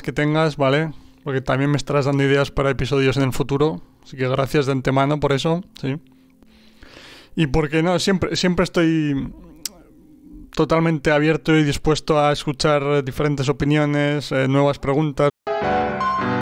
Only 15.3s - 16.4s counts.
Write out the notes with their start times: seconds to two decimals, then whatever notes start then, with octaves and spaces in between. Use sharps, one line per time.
15.47 G#4 E5 G5
15.61 D2 G2 F#4 B4 D5 F#5
15.78 C2
16.00 C6 F#6
16.18 G2 B2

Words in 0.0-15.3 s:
que tengas, ¿vale? Porque también me estarás dando ideas para episodios en el futuro, así que gracias de antemano por eso, sí. Y porque no, siempre siempre estoy totalmente abierto y dispuesto a escuchar diferentes opiniones, eh, nuevas preguntas,